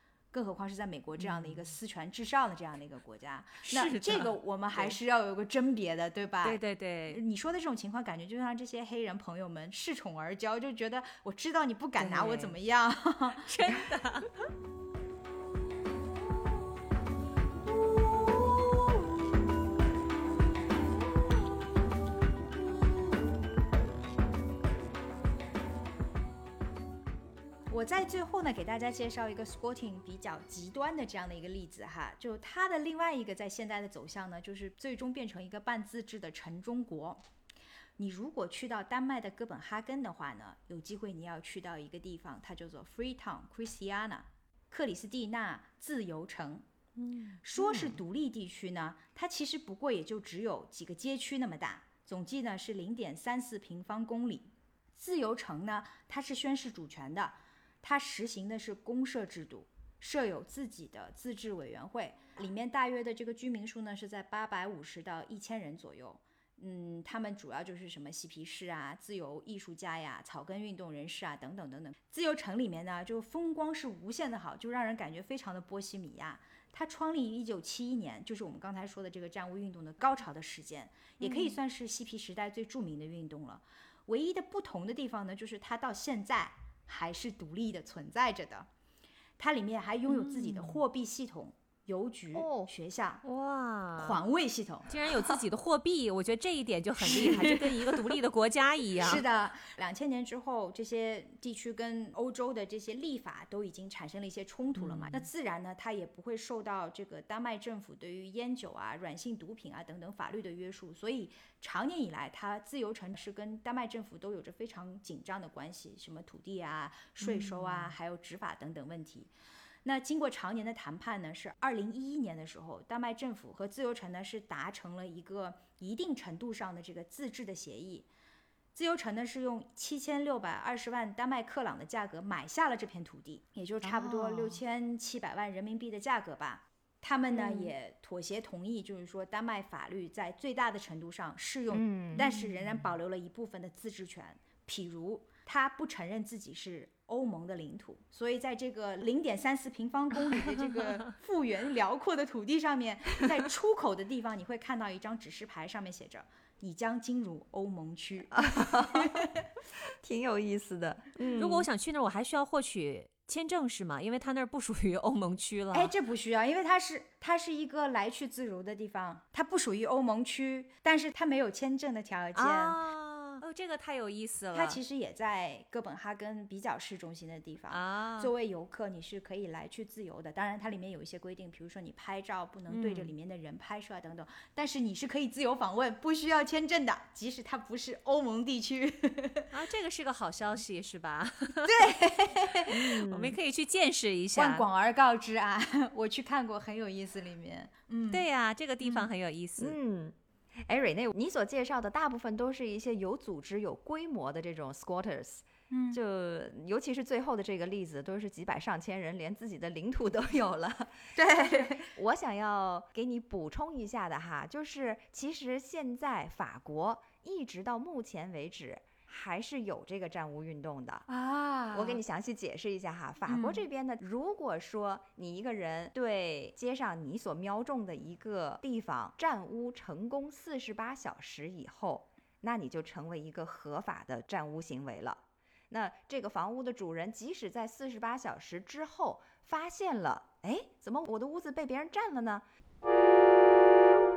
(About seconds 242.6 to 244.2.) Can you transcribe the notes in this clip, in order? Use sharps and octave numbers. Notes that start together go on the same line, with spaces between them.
F4 F#4 G#4 A#4 D5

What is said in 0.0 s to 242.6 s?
更何况是在美国这样的一个私权至上的这样的一个国家，那这个我们还是要有个甄别的，对吧？对对对，你说的这种情况，感觉就像这些黑人朋友们恃宠而骄，就觉得我知道你不敢拿我怎么样。真的。我在最后呢，给大家介绍一个 squatting 比较极端的这样的一个例子哈，就它的另外一个在现在的走向呢，就是最终变成一个半自治的城中国。你如果去到丹麦的哥本哈根的话呢，有机会你要去到一个地方，它叫做 Freetown Christiana，克里斯蒂娜自由城。嗯，说是独立地区呢，它其实不过也就只有几个街区那么大，总计呢是零点三四平方公里。自由城呢，它是宣示主权的，它实行的是公社制度，设有自己的自治委员会，里面大约的这个居民数呢是在八百五十到一千人左右。嗯，他们主要就是什么嬉皮士啊、自由艺术家呀、草根运动人士啊等等等等。自由城里面呢，就风光是无限的好，就让人感觉非常的波西米亚。它创立于一九七一年，就是我们刚才说的这个战务运动的高潮的时间，也可以算是嬉皮时代最著名的运动了。唯一的不同的地方呢，就是它到现在还是独立的存在着的，它里面还拥有自己的货币系统。邮局、学校，哇，环卫系统竟然有自己的货币， 我觉得这一点就很厉害， 就跟一个独立的国家一样。是的，两千年之后，这些地区跟欧洲的这些立法都已经产生了一些冲突了嘛？那自然呢，它也不会受到这个丹麦政府对于烟酒啊、软性毒品啊等等法律的约束，所以长年以来，它自由城市跟丹麦政府都有着非常紧张的关系，什么土地啊、税收啊，还有执法等等问题。那经过常年的谈判呢，是二零一一年的时候，丹麦政府和自由城呢是达成了一个一定程度上的这个自治的协议。自由城呢是用七千六百二十万丹麦克朗的价格买下了这片土地，也就差不多六千七百万人民币的价格吧。他们呢也妥协同意，就是说丹麦法律在最大的程度上适用，但是仍然保留了一部分的自治权，譬如他不承认自己是。欧盟的领土，所以在这个零点三四平方公里的这个 幅员辽阔的土地上面，在出口的地方，你会看到一张指示牌，上面写着“你将进入欧盟区”，挺有意思的。嗯，如果我想去那儿，我还需要获取签证是吗？因为它那儿不属于欧盟区了。哎，这不需要，因为它是它是一个来去自如的地方，它不属于欧盟区，但是它没有签证的条件。哦，这个太有意思了。它其实也在哥本哈根比较市中心的地方啊。作为游客，你是可以来去自由的。当然，它里面有一些规定，比如说你拍照不能对着里面的人拍摄等等。但是你是可以自由访问，不需要签证的，即使它不是欧盟地区。啊，这个是个好消息，是吧？对，我们可以去见识一下。万广而告之啊，我去看过，很有意思。里面，嗯，对呀，这个地方很有意思。嗯。哎，瑞内，你所介绍的大部分都是一些有组织、有规模的这种 squatters，嗯，就尤其是最后的这个例子，都是几百上千人，连自己的领土都有了。对，我想要给你补充一下的哈，就是其实现在法国一直到目前为止。还是有这个占屋运动的啊！我给你详细解释一下哈。法国这边呢，如果说你一个人对街上你所瞄中的一个地方占屋成功四十八小时以后，那你就成为一个合法的占屋行为了。那这个房屋的主人即使在四十八小时之后发现了，哎，怎么我的屋子被别人占了呢？